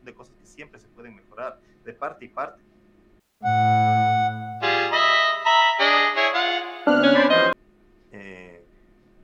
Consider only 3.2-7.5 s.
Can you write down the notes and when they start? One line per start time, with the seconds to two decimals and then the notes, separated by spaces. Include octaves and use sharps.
3.45 A2 F#5
4.62 G3 F4 G#4
4.92 D#5 E5 B5
5.46 E5 A#5 B5
5.80 D4 G#4 D#5
6.16 E4 G#4 C#5
6.34 F4 F#5
6.87 D2 B3 C4 D4 F6 F#6
7.03 C#4
7.14 C5 D5 B5
7.30 E3 F3 G3 C5 D#5